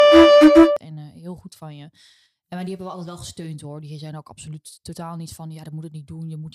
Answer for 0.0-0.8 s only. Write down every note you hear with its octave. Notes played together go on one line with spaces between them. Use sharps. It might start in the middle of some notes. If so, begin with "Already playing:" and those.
Already playing: D5
E4
D#4
E4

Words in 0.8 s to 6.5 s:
En eh, heel goed van je. En maar die hebben we altijd wel gesteund hoor. Die zijn ook absoluut totaal niet van, ja, dat moet het niet doen, je moet